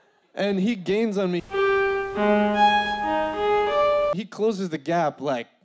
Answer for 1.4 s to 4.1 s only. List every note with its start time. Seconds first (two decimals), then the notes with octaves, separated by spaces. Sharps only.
1.51 G4
2.16 G#3
2.55 G#5
3.03 D#4
3.35 G#4
3.69 D5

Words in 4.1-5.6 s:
He closes the gap like